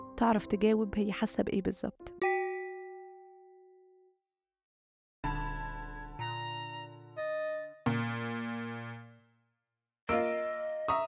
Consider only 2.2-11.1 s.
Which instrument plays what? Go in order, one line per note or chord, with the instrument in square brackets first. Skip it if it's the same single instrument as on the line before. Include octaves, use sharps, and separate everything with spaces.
[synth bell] F#4 G5 B6
[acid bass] D#1 [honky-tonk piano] D3 A5 B5 [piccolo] G#6
[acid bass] A#2 [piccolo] A#5
[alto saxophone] D#5 [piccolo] A6
[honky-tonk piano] A#2
[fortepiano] A#3 F4 [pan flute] D#5 [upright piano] E6 D7
[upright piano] E5 A#5 D#6 [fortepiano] C#6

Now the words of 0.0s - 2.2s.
تعرف تجاوب هي حاسة بإيه بالظبط.